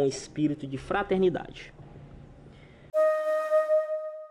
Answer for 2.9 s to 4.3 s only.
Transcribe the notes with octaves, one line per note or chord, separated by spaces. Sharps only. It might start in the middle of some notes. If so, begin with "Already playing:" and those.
D#5